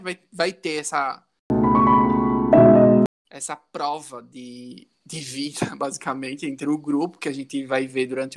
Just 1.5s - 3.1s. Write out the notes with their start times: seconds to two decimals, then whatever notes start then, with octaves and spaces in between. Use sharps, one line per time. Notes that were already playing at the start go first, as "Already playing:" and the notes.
Already playing: C#2 B2 A3 D#4
1.63 B5
1.75 C#6
1.87 B5
2.53 B2 G#3 D#4 E5
2.75 D#5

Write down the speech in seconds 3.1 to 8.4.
essa prova de, de vida, basicamente, entre o grupo que a gente vai ver durante